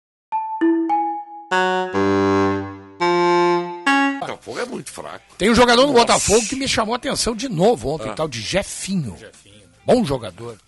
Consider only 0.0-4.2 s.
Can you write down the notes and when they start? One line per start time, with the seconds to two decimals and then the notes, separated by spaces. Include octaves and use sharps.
0.32 A5
0.61 E4
0.89 G#5
1.52 F#3
1.94 G2
3.01 F3
3.87 C#4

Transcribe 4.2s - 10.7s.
Botafogo é muito fraco. Tem um jogador no Nossa. Botafogo que me chamou a atenção de novo ontem, Ah. tal de Jefinho. Bom jogador.